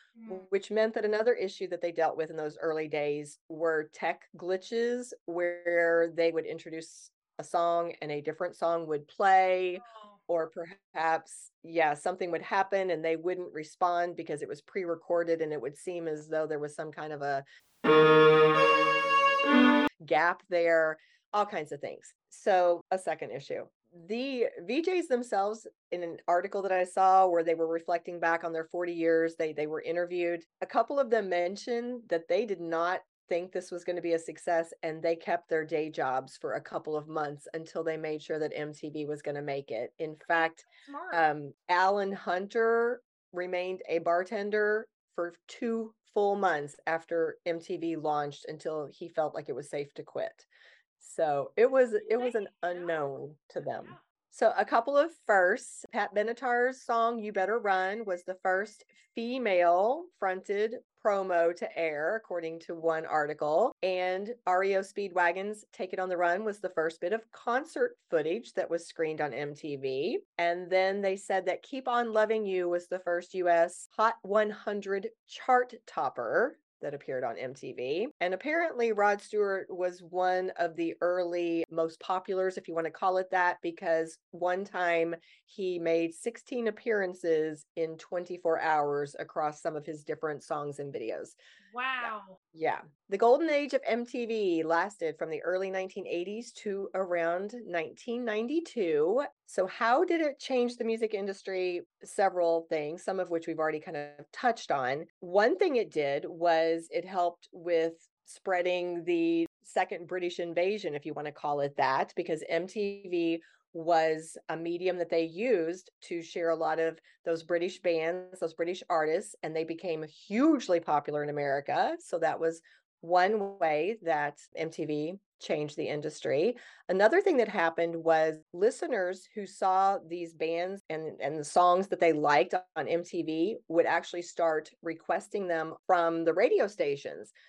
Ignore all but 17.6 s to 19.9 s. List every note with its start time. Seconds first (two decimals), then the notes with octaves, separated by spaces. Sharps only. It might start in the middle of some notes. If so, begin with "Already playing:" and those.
17.84 D#3
18.57 C#5
19.47 B3 D4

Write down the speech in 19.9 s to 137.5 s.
gap there all kinds of things. So a second issue the vjs themselves in an article that i saw where they were reflecting back on their 40 years they they were interviewed a couple of them mentioned that they did not think this was going to be a success and they kept their day jobs for a couple of months until they made sure that mtv was going to make it. In fact um, Alan Hunter remained a bartender for two full months after MTV launched until he felt like it was safe to quit. So it was it was an unknown to them. So a couple of firsts. Pat Benatar's song "You Better Run" was the first female fronted promo to air, according to one article. And REO Speedwagon's "Take It on the Run" was the first bit of concert footage that was screened on MTV. And then they said that "Keep On Loving You" was the first U.S. Hot 100 chart topper that appeared on MTV. And apparently, Rod Stewart was one of the early most populars, if you want to call it that, because one time he made 16 appearances in 24 hours across some of his different songs and videos. Wow. Yeah. The golden age of MTV lasted from the early 1980s to around 1992. So, how did it change the music industry? Several things, some of which we've already kind of touched on. One thing it did was it helped with spreading the second British invasion, if you want to call it that, because MTV was a medium that they used to share a lot of those British bands, those British artists, and they became hugely popular in America. So that was one way that MTV changed the industry. Another thing that happened was listeners who saw these bands and, and the songs that they liked on MTV would actually start requesting them from the radio stations